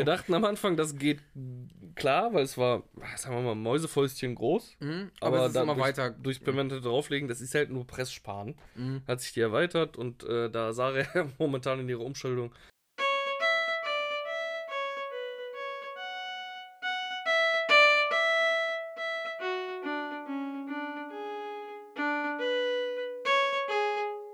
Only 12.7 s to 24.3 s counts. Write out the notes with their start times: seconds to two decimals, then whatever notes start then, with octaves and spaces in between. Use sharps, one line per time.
12.98 C#5
13.40 E5
13.83 D5
14.26 E5
14.68 C#5
15.11 B4
15.54 C#5
15.97 F#5
16.83 F#5
17.26 E5
17.68 D5
18.10 E5
18.97 E5
19.40 F#4
19.83 D4
20.26 C#4
20.67 D4
21.10 G#4
21.96 D4
22.39 B4
23.25 C#5
23.68 G#4